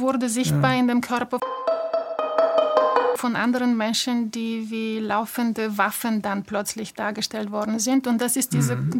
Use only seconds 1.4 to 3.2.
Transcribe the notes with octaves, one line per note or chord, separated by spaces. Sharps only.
C5
E5
E5
D#5
E5
D#5
C5
B4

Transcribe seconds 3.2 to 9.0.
von anderen Menschen, die wie laufende Waffen dann plötzlich dargestellt worden sind. Und das ist diese, mhm.